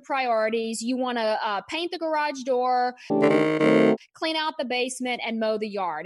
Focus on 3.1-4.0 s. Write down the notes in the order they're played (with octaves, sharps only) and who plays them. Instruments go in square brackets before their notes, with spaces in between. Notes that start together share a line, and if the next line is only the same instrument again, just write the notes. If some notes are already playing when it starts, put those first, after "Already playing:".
Already playing: [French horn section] C#3 E3 A3 D4 G4
[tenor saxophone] D3
D#3
[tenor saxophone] D#3 [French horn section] F#3 A3 C4